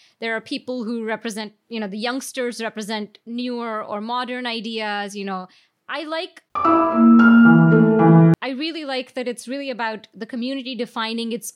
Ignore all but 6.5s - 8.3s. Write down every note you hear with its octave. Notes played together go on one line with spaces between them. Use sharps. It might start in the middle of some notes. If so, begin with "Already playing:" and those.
D6
E4 E6
A#3
A#3 F6
E3
A3
E3